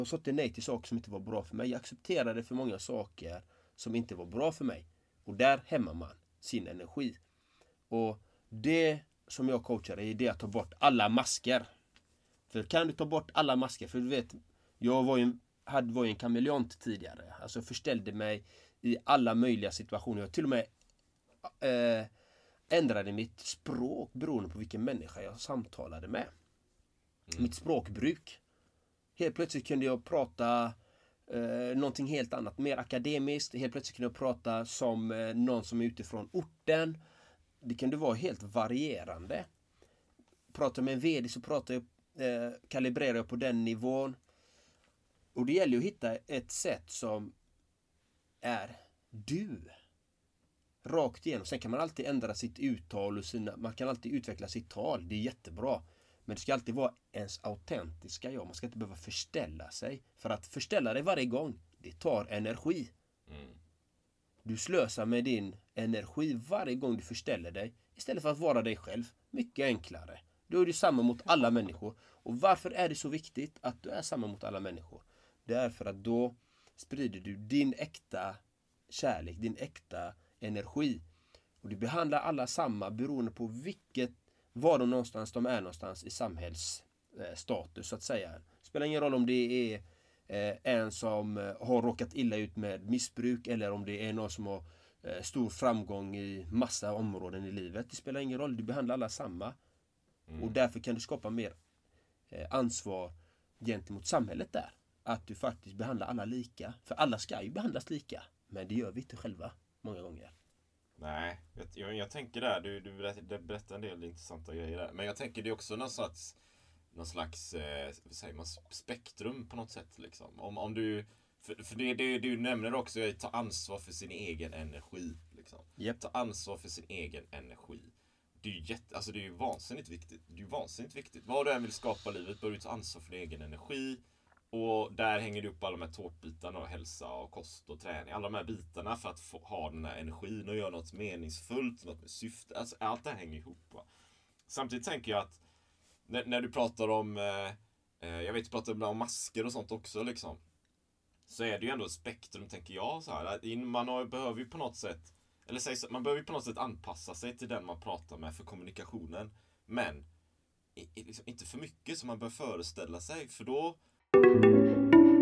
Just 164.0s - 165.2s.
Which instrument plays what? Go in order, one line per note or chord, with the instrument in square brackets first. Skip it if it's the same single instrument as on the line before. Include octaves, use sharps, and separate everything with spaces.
[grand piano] B3 [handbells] G4
[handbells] F#4
[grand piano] A2
[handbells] G4
[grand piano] C#4
C#4
[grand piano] D4 [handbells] E4